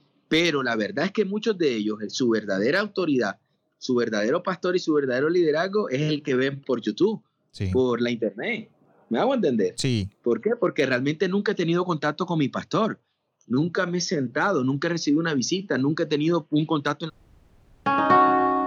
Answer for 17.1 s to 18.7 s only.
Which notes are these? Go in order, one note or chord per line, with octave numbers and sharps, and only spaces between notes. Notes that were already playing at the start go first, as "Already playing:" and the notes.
C#4
D#4
F#4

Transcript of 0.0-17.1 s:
pero la verdad es que muchos de ellos, su verdadera autoridad su verdadero pastor y su verdadero liderazgo es el que ven por YouTube, por la internet. ¿Me hago entender? Sí. ¿Por qué? Porque realmente nunca he tenido contacto con mi pastor. Nunca me he sentado, nunca he recibido una visita, nunca he tenido un contacto en